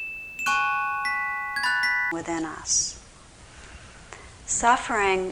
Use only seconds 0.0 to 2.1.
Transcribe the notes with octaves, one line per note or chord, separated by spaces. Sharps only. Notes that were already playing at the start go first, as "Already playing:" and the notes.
Already playing: E7
E7
G#5 C#6 F#6 D#7
B6
G#6
B5 F#6 A6
B6